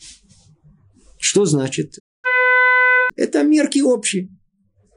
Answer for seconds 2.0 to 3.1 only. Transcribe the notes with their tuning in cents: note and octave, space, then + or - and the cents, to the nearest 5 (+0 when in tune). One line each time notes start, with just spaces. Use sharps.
B4 +30